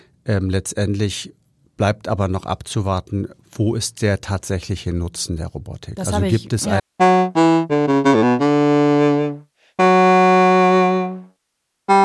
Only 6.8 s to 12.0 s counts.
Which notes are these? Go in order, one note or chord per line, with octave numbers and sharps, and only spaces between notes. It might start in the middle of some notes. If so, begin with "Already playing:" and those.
F#3
E3
D3
C#3
C#3
A2
B2
D3
F#3
G3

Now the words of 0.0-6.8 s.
Ähm, letztendlich bleibt aber noch abzuwarten, wo ist der tatsächliche Nutzen der Robotik? Das also ich, gibt es ja.